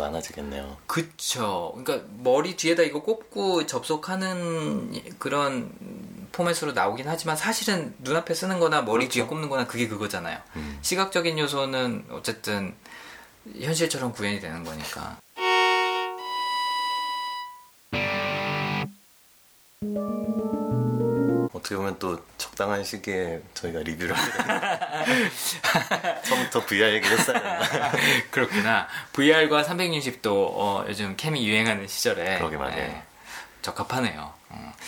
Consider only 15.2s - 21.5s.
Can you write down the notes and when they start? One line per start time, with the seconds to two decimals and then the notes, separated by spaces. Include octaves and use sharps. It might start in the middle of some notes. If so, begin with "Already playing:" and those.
15.39 F#4 A#4
16.23 B5
17.94 D3 G3
19.82 G#3
19.96 D5
20.08 A#3
20.24 A3
20.39 A4
20.53 D4
20.71 B2
20.87 A#3
21.00 A#4
21.17 C#4
21.29 F4